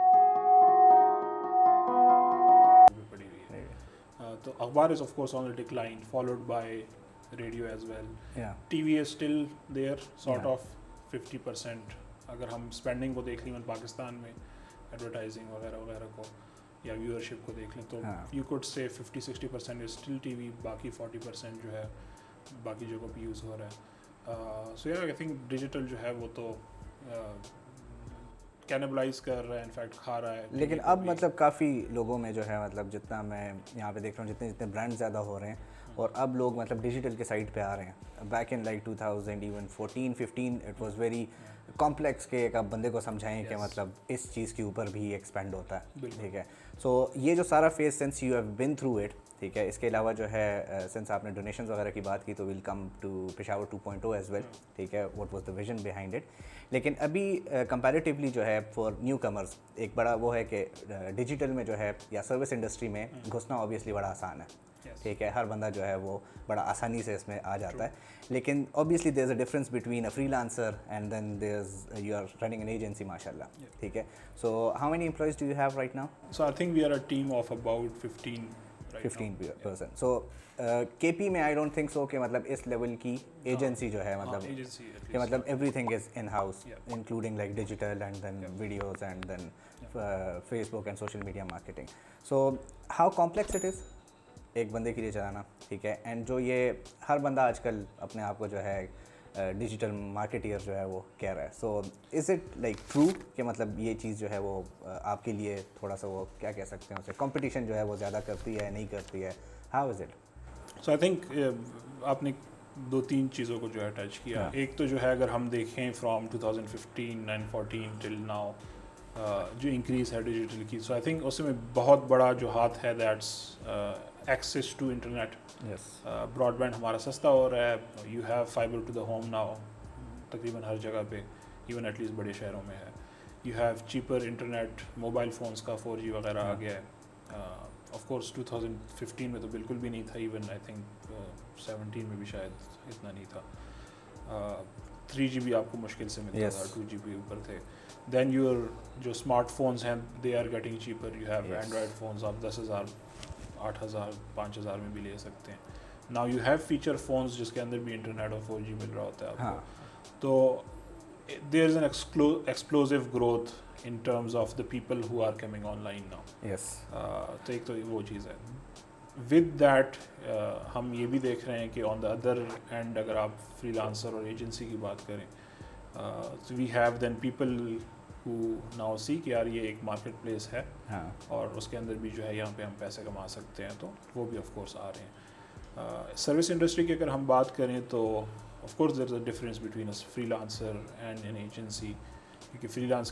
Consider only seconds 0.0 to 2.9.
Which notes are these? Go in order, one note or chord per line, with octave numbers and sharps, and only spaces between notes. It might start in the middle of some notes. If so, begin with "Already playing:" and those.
Already playing: F#4
G#4
F#4
F4
F#4
D#4
F4
D#4
F#4
F4
B3
F4
F#4
D#4
F#4